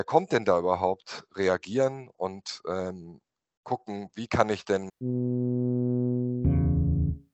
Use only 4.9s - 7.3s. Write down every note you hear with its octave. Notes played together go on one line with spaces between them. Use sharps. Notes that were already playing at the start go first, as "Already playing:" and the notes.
B2
D1 E2 C#3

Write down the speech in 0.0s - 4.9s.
kommt denn da überhaupt, reagieren und ähm, gucken, wie kann ich denn